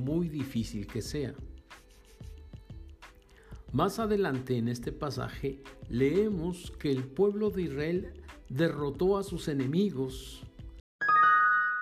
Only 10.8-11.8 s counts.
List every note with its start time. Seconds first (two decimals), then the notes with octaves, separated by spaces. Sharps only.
11.01 G#6
11.08 D#6
11.16 A#6
11.23 F#6